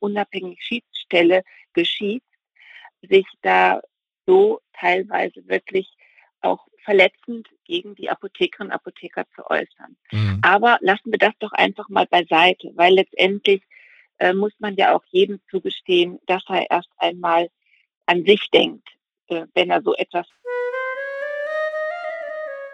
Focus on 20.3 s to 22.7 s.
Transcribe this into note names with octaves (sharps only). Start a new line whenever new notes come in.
B4
C5
C#5
D5
D#5
D#5
F5
D#5
E5
D5
D#5
C#5